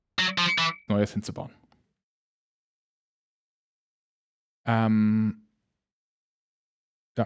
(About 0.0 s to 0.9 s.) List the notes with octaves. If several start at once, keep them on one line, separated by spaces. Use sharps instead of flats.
F#3
F3
E3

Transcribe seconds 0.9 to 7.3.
Neues hinzubauen. Ähm, ja,